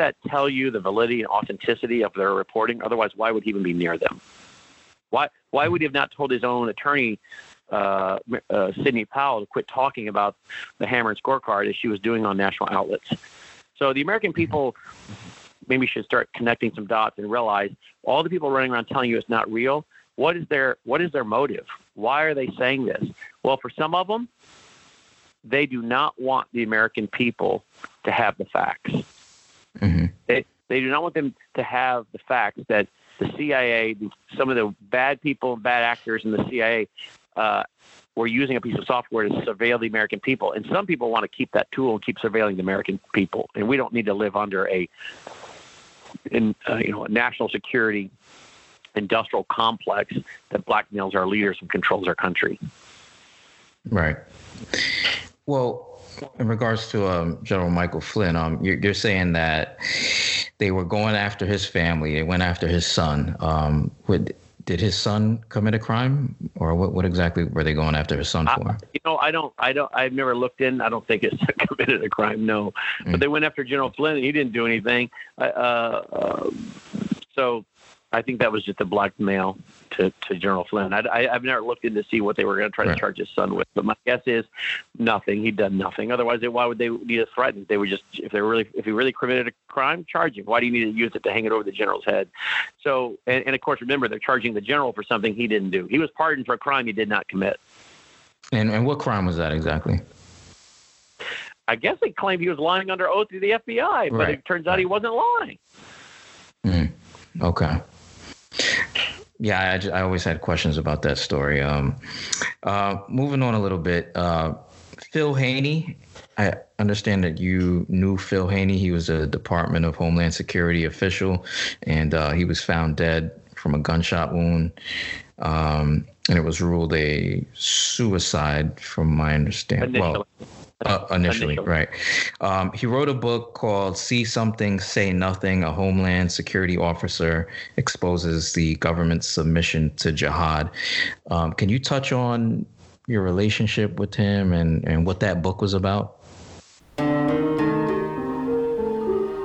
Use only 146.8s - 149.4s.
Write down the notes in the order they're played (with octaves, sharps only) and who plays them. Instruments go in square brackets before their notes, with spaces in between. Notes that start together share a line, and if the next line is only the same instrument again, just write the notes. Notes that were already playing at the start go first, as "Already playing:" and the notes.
[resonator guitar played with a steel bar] D3 [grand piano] C4
[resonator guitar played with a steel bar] D#3 [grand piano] A#4
[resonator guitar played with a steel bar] D#3 [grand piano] A3
[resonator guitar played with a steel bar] D#3 [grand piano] G4
[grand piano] C4
A#4
A3
G4